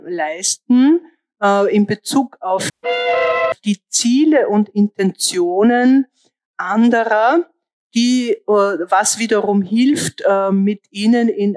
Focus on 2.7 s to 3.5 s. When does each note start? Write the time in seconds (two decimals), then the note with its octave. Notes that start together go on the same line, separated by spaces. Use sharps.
2.84 B4 F5
3.12 C5 E5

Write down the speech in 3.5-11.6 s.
die Ziele und Intentionen anderer, die, äh, was wiederum hilft, äh, mit ihnen in